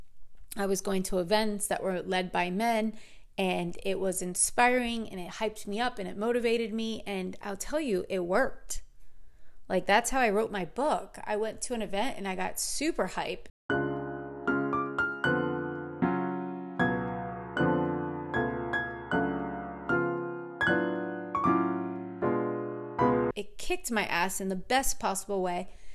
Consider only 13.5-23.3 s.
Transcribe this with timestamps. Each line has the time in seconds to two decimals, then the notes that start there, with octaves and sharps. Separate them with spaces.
13.69 C#2 C#3 G#3 D4 F4 F#6
14.47 C#3 G#3 C#4 F4 F6
14.73 D6
14.98 F6
15.24 F2 D3 F3 B3 F4 F#6
16.02 C#3 F#3 C#4 F4
16.79 C#2 B2 F#3 G#6
17.56 F2 D3 F3 B3 D4 F#6
18.34 C#2 B2 A3 F4 G#6
18.73 G#6
19.11 C#2 C#3 F#3 A3 D4 F#6
19.89 C#3 F3 B3 F4 F6
20.61 G#6
20.66 A2 F#3 B3 D4 F4 F#6
21.35 C#6
21.44 A2 F#3 C#4 F4 D6
22.22 B2 G#3 D4 F4
22.99 C#2 B2 G#3 B3 F4 B5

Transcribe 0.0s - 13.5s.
I was going to events that were led by men and it was inspiring and it hyped me up and it motivated me and I'll tell you it worked. Like that's how I wrote my book. I went to an event and I got super hype.